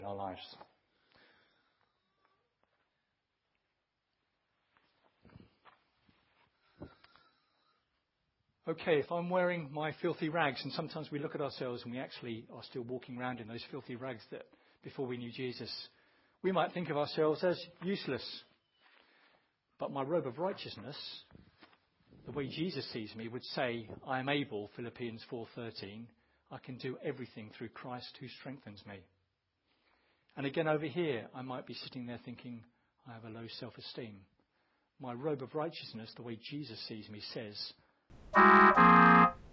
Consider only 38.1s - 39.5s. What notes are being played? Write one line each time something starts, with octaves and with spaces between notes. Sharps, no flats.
G3 G#3 E4 F#4
F3 A#3 C4 G#4